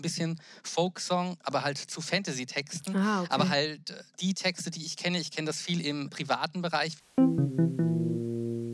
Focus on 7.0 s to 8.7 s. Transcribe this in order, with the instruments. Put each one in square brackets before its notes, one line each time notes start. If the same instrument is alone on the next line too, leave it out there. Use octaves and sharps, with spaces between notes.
[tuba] E3 [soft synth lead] C4
[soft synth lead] C#3
[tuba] C3
[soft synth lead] E3
[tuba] A#2 [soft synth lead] E3